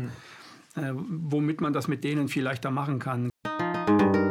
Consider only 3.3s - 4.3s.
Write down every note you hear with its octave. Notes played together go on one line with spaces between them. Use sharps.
D#4
F3
D#4
G#2
G2
A#4